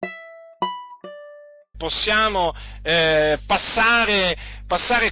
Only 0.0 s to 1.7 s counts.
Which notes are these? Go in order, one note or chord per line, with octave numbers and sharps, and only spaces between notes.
E5
B5
D5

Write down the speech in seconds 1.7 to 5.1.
possiamo eh, passare, passare